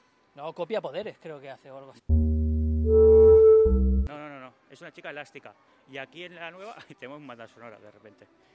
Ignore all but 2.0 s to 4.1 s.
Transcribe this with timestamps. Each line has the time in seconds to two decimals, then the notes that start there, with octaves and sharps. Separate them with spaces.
2.09 D#2
2.85 A4
3.65 C2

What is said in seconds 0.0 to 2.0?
No, copia poderes, creo que hace o algo así.